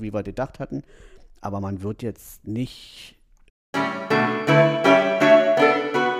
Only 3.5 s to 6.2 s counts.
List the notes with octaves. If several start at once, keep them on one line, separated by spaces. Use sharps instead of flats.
A2 G3 C#4
B2 A3 D4
D3 A3 E4 B4
G3 C#4 G4 C#5 E5
A3 D4 F#4 C#5 E5
B3 D4 A4
B3 F#4 B4